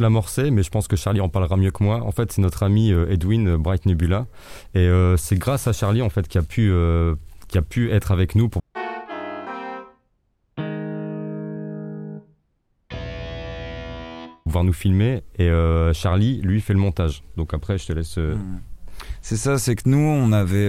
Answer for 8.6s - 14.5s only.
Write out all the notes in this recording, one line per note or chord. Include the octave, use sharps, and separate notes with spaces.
A3 A#3 F4 F#4
G2 D#4 F4 G#4 E5
G3 A#3 C4
D#3 G#3
E1 A#1 B3 E4